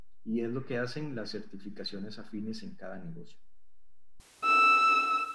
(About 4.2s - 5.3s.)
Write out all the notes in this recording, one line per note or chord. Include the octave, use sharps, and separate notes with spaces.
E6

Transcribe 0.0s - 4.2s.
Y es lo que hacen las certificaciones afines en cada negocio.